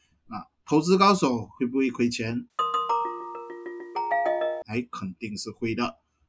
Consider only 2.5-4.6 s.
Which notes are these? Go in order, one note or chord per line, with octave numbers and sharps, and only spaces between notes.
A#4 C6 D#6
A#4 C6 D#6
A#4 A#5 D6
F4
F4
A#4
F4
F4
F4
G#4 G5 A#5
G#4 F5 G#5
F4 D#5 G5
A#4 D#5